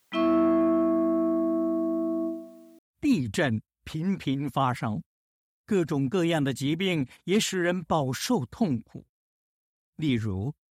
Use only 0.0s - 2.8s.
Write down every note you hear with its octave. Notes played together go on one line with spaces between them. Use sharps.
G3 B3 E4 E5 C#6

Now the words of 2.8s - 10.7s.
地震频频发生，各种各样的疾病也使人饱受痛苦。例如，